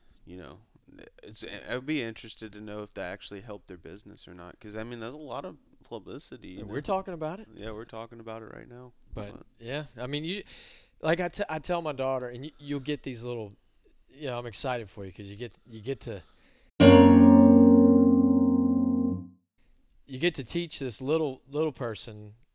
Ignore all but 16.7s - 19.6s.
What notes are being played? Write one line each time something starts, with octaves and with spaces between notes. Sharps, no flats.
F#2 A#3 C4 D4 C#5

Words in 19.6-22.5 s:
you get to teach this little little person,